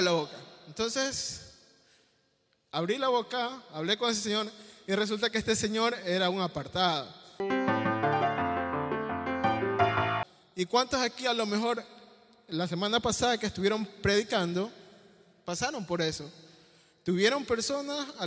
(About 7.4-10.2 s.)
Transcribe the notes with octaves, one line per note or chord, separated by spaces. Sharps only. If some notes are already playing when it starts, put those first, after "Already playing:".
Already playing: G3
C4
A2
A2
D3 F5
G5
A3 F5
F2
C4
D3
A3
F2
C4
A2 G5
G3
A1 F5
A1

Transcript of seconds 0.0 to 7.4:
la boca. Entonces, abrí la boca, hablé con ese señor y resulta que este señor era un apartado.